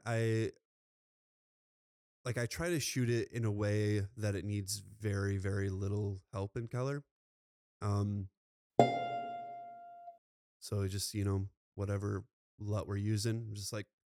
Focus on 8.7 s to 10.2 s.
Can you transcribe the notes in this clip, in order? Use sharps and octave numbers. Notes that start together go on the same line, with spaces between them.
F5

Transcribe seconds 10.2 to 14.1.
so just, you know, whatever LUT we're using, I'm just like